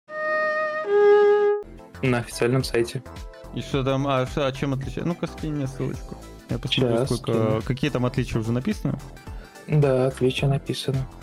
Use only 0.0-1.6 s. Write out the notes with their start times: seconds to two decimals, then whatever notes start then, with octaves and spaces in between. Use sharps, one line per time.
0.13 D#5
0.87 G#4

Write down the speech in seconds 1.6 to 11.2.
На официальном сайте. И что там, а, а чем отличается? Ну-ка, скинь мне ссылочку. Я посмотрю, Щас сколько... Какие там отличия уже написаны? Да, отлично написано.